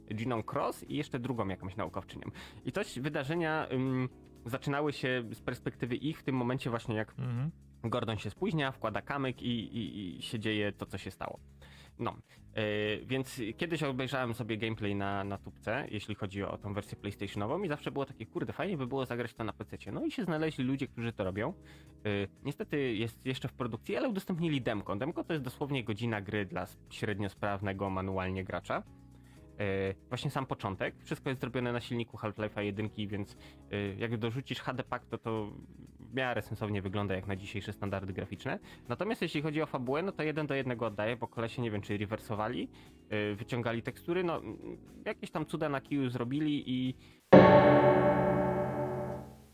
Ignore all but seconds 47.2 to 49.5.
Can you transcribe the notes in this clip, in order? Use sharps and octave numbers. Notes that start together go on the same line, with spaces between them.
F1 C#2 F#3 D4 A4 C#5